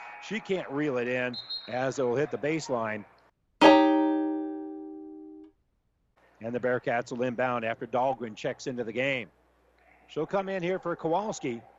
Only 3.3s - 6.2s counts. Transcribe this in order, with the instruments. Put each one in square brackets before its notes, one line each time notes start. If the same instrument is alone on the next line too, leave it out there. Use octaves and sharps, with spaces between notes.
[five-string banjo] D#4 G4 C#5 G#5 A#5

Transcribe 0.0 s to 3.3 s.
She can't reel it in as it will hit the baseline.